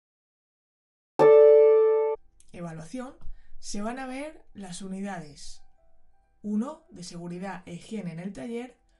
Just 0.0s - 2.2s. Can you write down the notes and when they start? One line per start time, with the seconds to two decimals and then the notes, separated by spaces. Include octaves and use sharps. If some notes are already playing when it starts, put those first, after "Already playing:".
1.19 A4 D5 A5